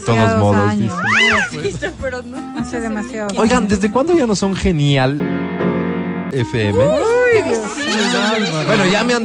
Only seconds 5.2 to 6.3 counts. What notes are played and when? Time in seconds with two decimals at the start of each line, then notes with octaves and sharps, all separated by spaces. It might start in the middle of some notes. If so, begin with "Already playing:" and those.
Already playing: F#2 C#3 F3 A#3
5.59 F#2 C#3 F3 A#3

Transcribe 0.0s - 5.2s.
todos modos. dice. Pero no. Hace demasiado. Oigan, ¿desde cuándo ya no son genial